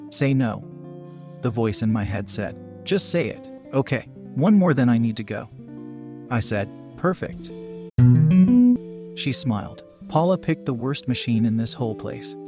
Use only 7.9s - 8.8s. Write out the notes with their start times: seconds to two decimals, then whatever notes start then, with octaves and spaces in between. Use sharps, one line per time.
7.98 B2
8.14 D#3
8.31 F#3
8.48 B3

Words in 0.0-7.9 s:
Say no. The voice in my head said, Just say it. Okay. One more, then I need to go. I said, Perfect.